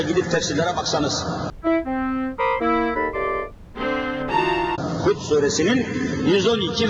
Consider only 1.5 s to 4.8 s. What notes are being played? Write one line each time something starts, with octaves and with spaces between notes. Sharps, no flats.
E4
C4
A#4 C5 B5 C6 D6 D#6
A#3 E4
D#2 A4 B5
C#2 A3 G4 D5 C6 D6
D3 C4
E3 D#4 F4 F#4 A5 A#5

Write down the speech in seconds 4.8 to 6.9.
Hud suresinin 112